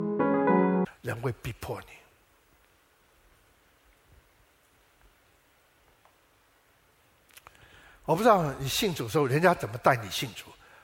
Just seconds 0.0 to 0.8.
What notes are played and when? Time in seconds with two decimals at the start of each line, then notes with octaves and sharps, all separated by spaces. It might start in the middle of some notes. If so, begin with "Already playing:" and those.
Already playing: E3 G#3
0.19 C#4 B4
0.34 G#4
0.47 F#3 B4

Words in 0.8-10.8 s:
人会逼迫你。我不知道你信主的时候，人家怎么带你信主？